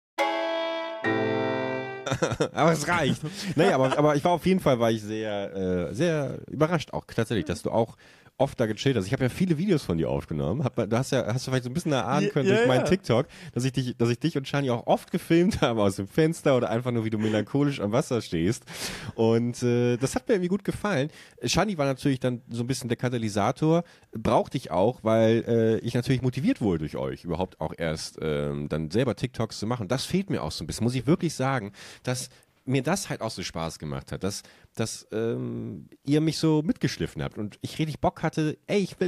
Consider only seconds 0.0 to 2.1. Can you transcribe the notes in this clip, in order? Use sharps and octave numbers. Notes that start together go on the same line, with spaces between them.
A3 E4 G#4 C#5
A2 C3 G4 A#6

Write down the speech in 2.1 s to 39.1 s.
aber es reicht. naja, aber, aber ich war auf jeden Fall, war ich sehr, äh, sehr überrascht auch tatsächlich, dass du auch oft da gechillt hast. Ich habe ja viele Videos von dir aufgenommen. Hab, du hast ja, hast du vielleicht so ein bisschen erahnen können ja, durch meinen ja. TikTok, dass ich dich, dass ich dich und Shani auch oft gefilmt habe aus dem Fenster oder einfach nur, wie du melancholisch am Wasser stehst. Und äh, das hat mir irgendwie gut gefallen. Shani war natürlich dann so ein bisschen der Katalysator, brauchte ich auch, weil äh, ich natürlich motiviert wurde durch euch, überhaupt auch erst ähm, dann selber TikToks zu machen. Das fehlt mir auch so ein bisschen, muss ich wirklich sagen, dass mir das halt auch so Spaß gemacht hat, dass, dass ähm, ihr mich so mitgeschliffen habt und ich richtig Bock hatte, ey, ich will